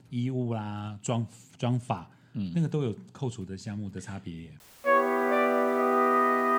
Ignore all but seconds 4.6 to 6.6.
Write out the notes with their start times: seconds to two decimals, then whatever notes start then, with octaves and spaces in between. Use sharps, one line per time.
4.84 B3 E4 G4 C#5
5.30 D5
5.76 D#5